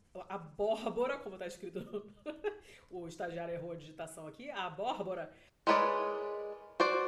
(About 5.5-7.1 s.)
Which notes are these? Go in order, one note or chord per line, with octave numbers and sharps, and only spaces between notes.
G#3 A#4 B4 C#5 D5
F#4 C5 D5